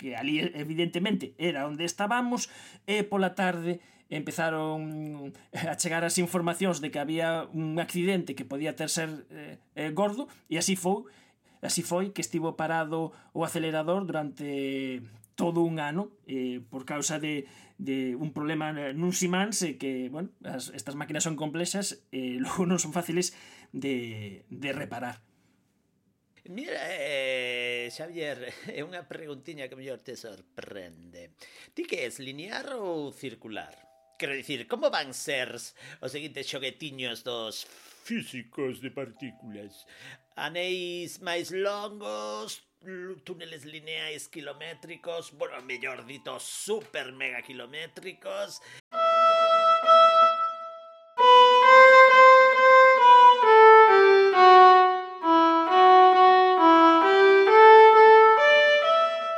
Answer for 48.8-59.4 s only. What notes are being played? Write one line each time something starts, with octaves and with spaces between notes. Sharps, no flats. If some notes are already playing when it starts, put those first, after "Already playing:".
E5
E5
B4
C5
C5
C5
B4
A4
G4
F#4
E4
F#4
F#4
E4
G4
A4
A4
D5
E5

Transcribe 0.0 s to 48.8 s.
que ali evidentemente era onde estábamos, e pola tarde empezaron eh, a chegar as informacións de que había un accidente que podía ter ser eh, eh, gordo, e así foi, así foi que estivo parado o acelerador durante todo un ano eh, por causa de, de un problema eh, nun imáns eh, que, bueno, as, estas máquinas son complexas e eh, logo non son fáciles de, de reparar. Mira, eh, Xavier, é unha preguntiña que mellor te sorprende. Ti que es, linear ou circular? Quero dicir, como van ser os seguintes xoguetiños dos físicos de partículas? Anéis máis longos, túneles lineais kilométricos, bueno, mellor dito, super mega kilométricos,